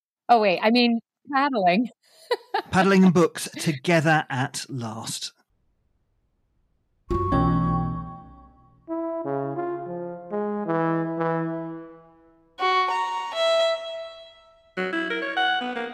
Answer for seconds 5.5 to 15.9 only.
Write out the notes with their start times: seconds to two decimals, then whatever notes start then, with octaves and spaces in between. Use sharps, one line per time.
7.11 F#2 F4 C#6
7.32 B1 E3 A3 C#4 F4 G5
8.89 E4
9.25 C#3
9.56 F4
9.87 F3
10.31 G#3
10.66 E3
11.18 E3
12.60 F#4
12.91 A#5
13.34 E5
14.77 F#3
14.93 E4
15.10 A#4
15.22 C#5
15.37 F#5
15.61 B3
15.76 A#3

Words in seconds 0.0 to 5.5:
Oh, wait, I mean, paddling. paddling and books together at last.